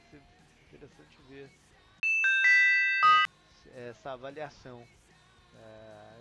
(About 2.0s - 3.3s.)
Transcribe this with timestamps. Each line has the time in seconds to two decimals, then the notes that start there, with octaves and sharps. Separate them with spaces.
2.03 E7
2.24 G6
2.44 B6
3.03 D#6